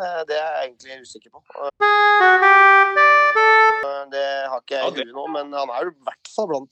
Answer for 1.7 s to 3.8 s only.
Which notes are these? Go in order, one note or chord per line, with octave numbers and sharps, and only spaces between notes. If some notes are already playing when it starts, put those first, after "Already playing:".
G#4
F#4
G4
D5
A4